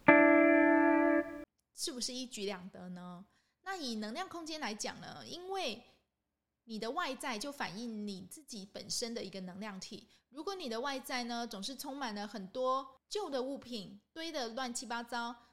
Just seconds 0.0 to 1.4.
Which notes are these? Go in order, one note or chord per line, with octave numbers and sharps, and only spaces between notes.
D4 E4